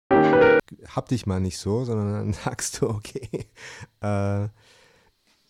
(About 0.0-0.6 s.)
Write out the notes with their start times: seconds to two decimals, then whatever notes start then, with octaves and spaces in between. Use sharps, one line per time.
0.11 D#3 A#3 C#4 G4
0.33 B4
0.41 A#4